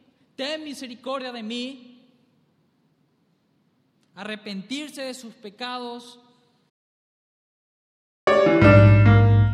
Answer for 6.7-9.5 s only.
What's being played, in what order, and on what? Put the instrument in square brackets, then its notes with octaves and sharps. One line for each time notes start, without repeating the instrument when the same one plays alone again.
[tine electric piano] G4 [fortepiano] C#5 D5
[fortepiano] E3
[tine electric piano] A#1 G#2 [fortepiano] G3 D4
[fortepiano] A#3